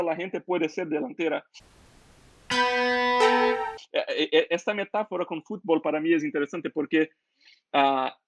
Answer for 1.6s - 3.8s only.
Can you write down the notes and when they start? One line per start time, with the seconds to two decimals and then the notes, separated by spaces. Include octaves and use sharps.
2.51 B3 B5 G6
3.20 A4 G5 A#5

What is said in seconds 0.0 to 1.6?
la gente puede ser delantera.